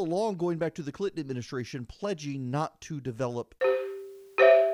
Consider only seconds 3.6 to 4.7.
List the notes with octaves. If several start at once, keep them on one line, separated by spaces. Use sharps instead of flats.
G4 C5
G4 C5 C#5 E5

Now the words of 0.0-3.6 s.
along going back to the Clinton administration pledging not to develop